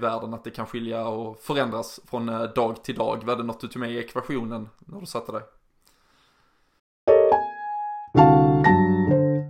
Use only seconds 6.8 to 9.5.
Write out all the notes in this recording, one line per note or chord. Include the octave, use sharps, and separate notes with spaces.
G4 A4 A#4 C#5 D#5
G#5
C2 D3 F#4 F5 A5
G2 F#3 A5 A#6
D3 C5